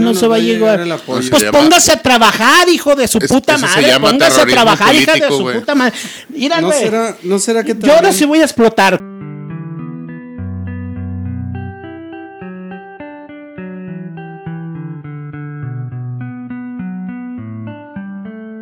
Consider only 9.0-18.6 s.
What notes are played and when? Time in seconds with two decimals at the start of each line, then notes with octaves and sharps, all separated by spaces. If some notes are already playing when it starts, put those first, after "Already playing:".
Already playing: G3
9.21 D3
9.50 E3
9.79 B3
10.09 B3
10.38 F#2
10.67 B3
10.96 F#2
11.25 B2
11.55 G4
11.84 E4
12.13 G4
12.41 F#3
12.71 G4
13.00 D4
13.29 D4
13.58 F#3
13.88 E3
14.17 G4
14.46 E3
14.75 D3
15.04 D3
15.33 D3
15.63 B2
15.92 B2
16.21 B3
16.50 B3
16.79 F#3
17.09 B3
17.38 A2
17.67 D4
17.96 G3
18.25 A3